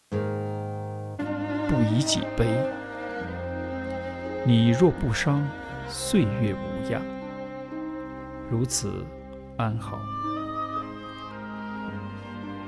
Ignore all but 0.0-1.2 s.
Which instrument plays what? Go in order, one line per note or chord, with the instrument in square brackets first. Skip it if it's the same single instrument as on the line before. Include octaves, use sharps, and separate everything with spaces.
[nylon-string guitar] G#2 D#3 A#3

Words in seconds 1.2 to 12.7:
不以己悲。你若不伤，岁月无恙。如此安好。